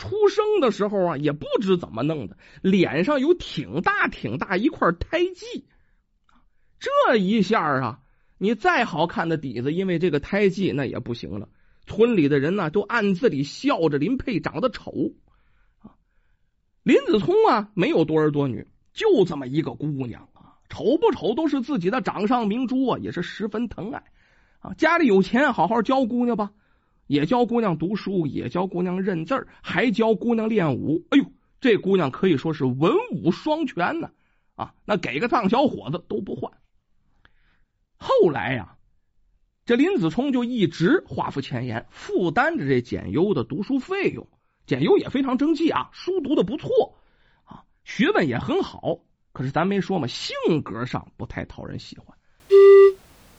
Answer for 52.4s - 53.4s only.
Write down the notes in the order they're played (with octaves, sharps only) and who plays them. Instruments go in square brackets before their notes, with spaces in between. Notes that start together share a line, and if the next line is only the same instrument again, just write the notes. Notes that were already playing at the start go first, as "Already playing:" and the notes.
[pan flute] G4